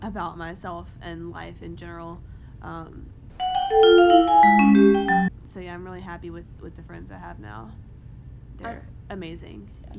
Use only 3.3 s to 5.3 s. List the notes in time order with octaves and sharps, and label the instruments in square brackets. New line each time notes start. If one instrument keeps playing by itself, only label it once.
[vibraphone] F#5
G5
A4
F4
F5
E4
G#5
G#3
C#4
G4
G5
F#3